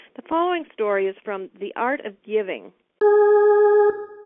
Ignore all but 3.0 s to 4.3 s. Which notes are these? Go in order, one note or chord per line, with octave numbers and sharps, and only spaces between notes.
G#4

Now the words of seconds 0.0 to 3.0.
The following story is from The Art of Giving,